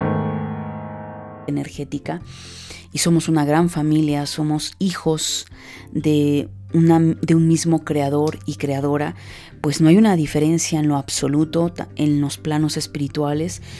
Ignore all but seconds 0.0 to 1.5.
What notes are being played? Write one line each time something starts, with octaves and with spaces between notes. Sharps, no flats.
E2 G#2 D#3 A3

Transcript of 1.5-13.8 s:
energética y somos una gran familia, somos hijos de de un mismo creador y creadora, pues no hay una diferencia en lo absoluto en los planos espirituales